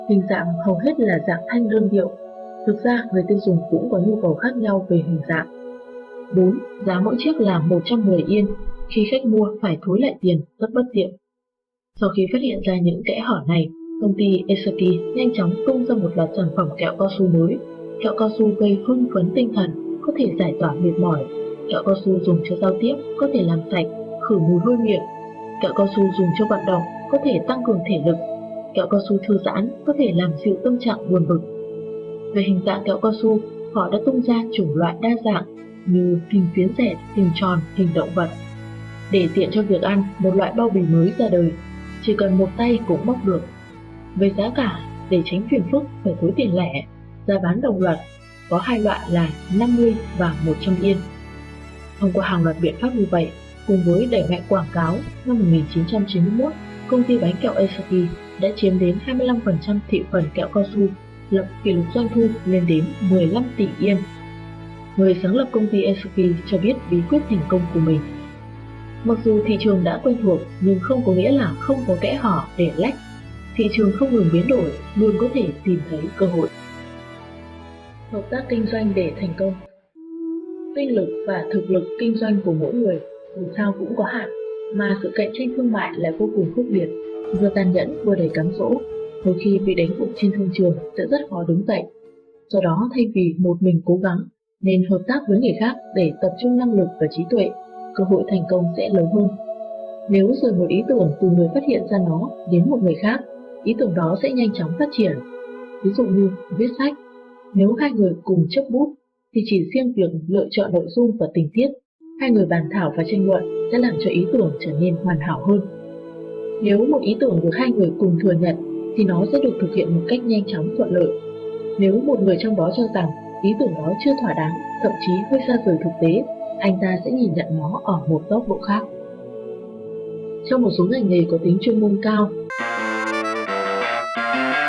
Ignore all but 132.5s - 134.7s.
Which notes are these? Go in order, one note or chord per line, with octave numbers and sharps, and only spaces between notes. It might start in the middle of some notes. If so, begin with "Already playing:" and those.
Already playing: C5
A#2
A2
C5
D5
E5
D5
G2 E5
G2
A#2
A#2 F5
C3
D3